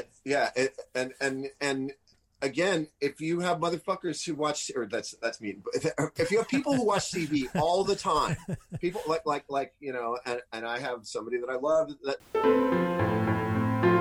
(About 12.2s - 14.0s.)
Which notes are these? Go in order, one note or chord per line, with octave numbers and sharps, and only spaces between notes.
A4
C4 B4
F3
A2
A2
C4
F3 F4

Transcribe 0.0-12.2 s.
It- yeah, it, and and and again, if you have motherfuckers who watch, or that's that's me. But if, if you have people who watch TV all the time, people like like like you know, and and I have somebody that I love that,